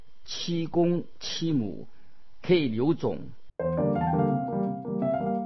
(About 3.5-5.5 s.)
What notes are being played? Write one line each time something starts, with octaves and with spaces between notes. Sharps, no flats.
E2 C5
D3 G3 A#3 D5
E2 F5
A5
G5
D3 G3 A#3
F5
C3
G3 A#3
C3
G3 A#3
C3 E5
F5
G3 A#3
F5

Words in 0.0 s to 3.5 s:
七公七母，可以留种，